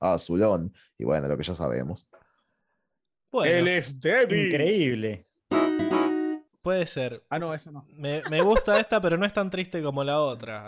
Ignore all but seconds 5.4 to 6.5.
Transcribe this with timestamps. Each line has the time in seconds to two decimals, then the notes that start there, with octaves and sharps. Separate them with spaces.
5.51 B2 G#3 C#4 D#4 E4 F#4
5.79 E4
5.90 B2 G#3 C#4 D#4 E4 F#4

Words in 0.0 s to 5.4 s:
a Zulón, y bueno, lo que ya sabemos. Bueno, Él es débil. Increíble.